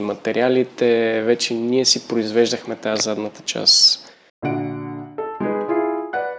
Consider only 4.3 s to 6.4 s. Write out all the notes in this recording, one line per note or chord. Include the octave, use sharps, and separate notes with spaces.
A#1 D3 F#4 F#5 D7
A4
G#3 D#4 G#4 B4
E4 F4 G#4
B4 D5 F#5 F#6